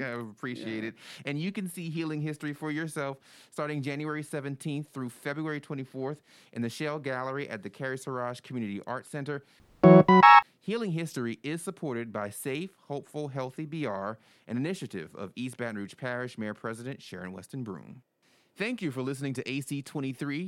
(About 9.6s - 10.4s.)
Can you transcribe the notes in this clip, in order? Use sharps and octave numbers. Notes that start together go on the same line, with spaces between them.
E3 F#3 C#5
F#3 B5
G#5 A#5 C#6 E6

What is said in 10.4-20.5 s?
Healing History is supported by Safe, Hopeful, Healthy BR, an initiative of East Baton Rouge Parish Mayor President Sharon Weston Broome. Thank you for listening to AC23.